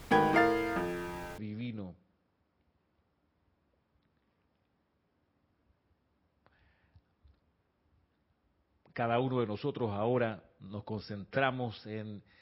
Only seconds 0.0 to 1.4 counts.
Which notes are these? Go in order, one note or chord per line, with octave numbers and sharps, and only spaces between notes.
D2 G#2 D#3 B4 G5 G#6
A2 A#4 F5 A6
F2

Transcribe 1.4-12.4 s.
divino. Cada uno de nosotros ahora nos concentramos en